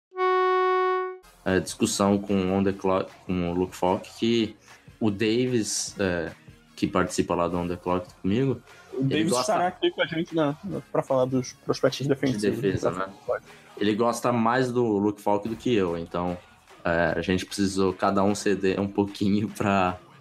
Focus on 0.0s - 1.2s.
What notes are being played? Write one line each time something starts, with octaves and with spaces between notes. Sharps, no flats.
F#4